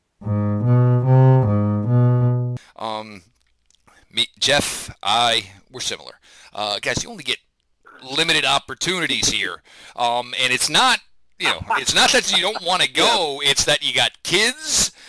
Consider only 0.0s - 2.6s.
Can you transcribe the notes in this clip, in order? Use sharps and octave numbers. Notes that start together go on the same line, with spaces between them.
G#2
B2
C3
G#2
B2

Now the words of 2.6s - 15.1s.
Um, me, Jeff, I, we're similar. Uh, guys, you only get limited opportunities here, um, and it's not you know, it's not that you don't want to go. It's that you got kids.